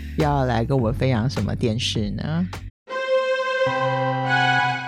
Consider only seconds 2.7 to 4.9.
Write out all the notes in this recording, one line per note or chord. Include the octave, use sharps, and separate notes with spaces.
C5
C3 G5 B5
F#5 G#5